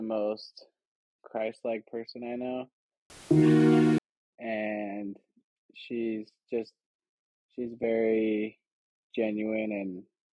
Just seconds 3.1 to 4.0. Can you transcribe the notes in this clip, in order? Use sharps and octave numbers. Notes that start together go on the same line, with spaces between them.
D#3 A#3 F4 F#4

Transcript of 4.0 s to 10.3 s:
and she's just she's very genuine and